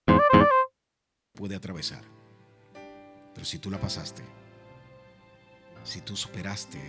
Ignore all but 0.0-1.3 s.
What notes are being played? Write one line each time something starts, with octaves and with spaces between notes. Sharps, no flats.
E2 G#2 C5
D5
E2 G#2 C5
D5
C5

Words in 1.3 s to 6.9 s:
puede atravesar. Pero si tú la pasaste, si tú superaste